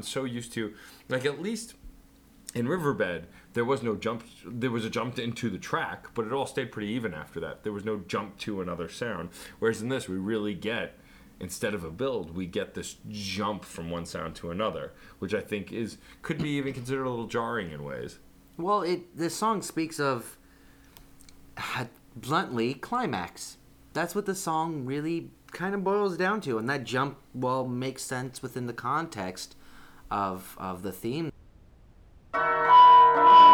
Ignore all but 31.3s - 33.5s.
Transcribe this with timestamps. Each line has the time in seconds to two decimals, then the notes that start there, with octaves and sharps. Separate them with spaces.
32.33 D#3 F#4 E5
32.65 A#4 F#5 G5 B5
33.14 D4 F4 E5 B5
33.27 G3 G#3 F#4 B4